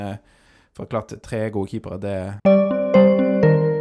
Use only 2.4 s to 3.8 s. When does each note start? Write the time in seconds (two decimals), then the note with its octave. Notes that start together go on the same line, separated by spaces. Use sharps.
2.45 G3 D5
2.71 C4
2.94 G3 C5
3.19 C4
3.43 D#3 A#4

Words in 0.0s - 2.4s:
eh, for klart, tre gode keepere, det,